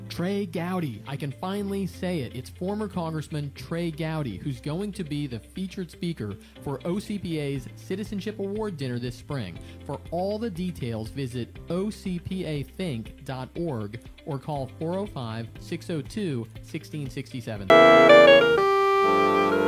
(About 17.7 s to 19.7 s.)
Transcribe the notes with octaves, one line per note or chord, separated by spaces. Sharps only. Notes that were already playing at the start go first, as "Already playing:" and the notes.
Already playing: E2 C#3 E3 A#3 E5
D5
C#5
A#4
G4
G2 F3 A3
A#4